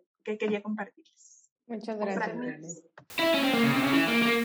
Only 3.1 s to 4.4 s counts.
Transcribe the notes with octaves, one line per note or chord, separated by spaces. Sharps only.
E4
C#4
C4
A#3
C#3
C3
C#3
E3
A#3
A#3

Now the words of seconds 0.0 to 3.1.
que quería compartirles. Muchas gracias.